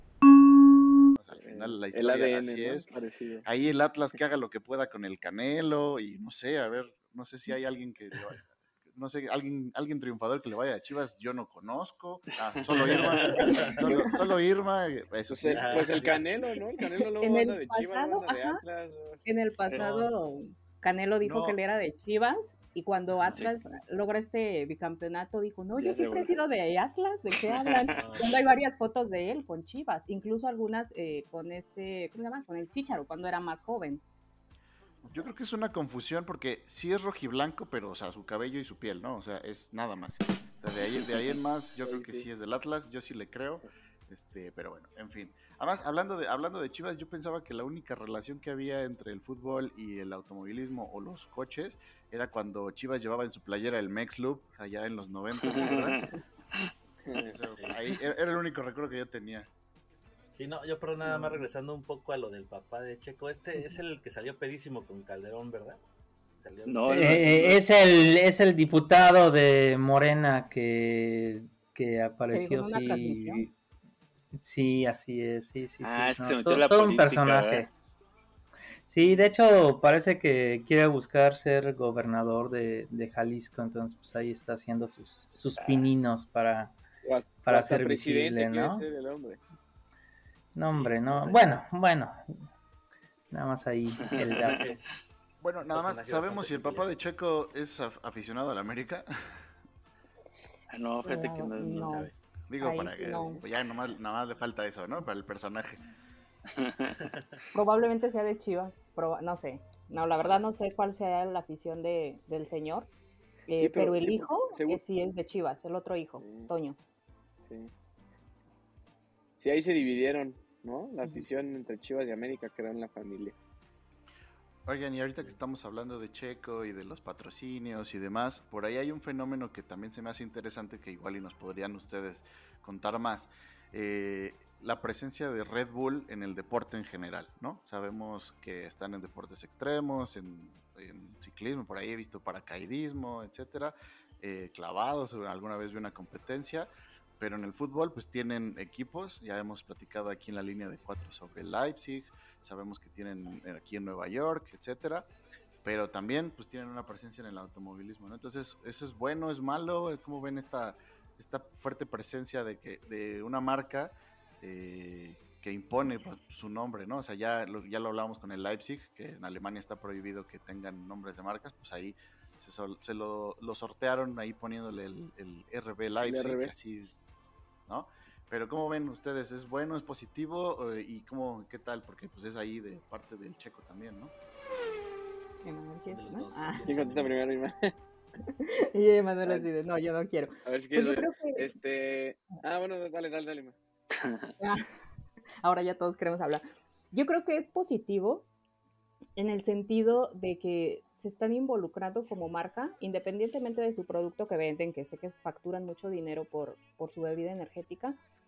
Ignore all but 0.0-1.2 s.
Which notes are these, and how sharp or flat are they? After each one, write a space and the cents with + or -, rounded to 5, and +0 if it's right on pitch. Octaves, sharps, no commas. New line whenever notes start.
C#4 +10